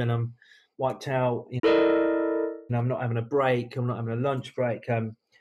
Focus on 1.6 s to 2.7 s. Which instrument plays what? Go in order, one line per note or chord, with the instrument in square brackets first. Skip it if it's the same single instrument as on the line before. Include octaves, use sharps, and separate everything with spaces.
[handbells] E4 A4 A#4 D5 D#5